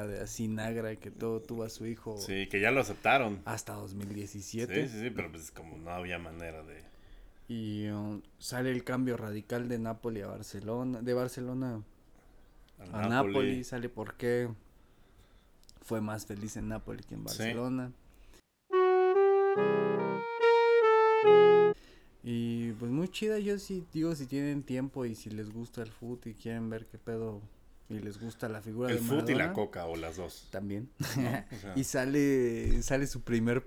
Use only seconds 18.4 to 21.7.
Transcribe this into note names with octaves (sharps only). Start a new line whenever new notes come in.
F#4
G4
C3 E3 G3 G#4
A#4
A#4
A4
C3 F3 G#4